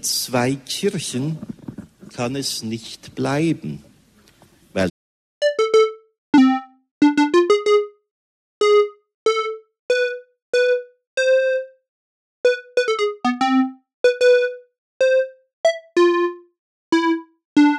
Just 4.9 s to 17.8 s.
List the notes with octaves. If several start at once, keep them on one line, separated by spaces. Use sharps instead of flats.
D5
A4
A4
D4
C4
D4
D4
F4
G#4
G#4
G#4
A4
B4
B4
C5
B4
B4
A4
G#4
B3
C4
B4
B4
C5
E5
F4
E4
D4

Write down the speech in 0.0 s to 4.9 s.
zwei Kirchen kann es nicht bleiben, weil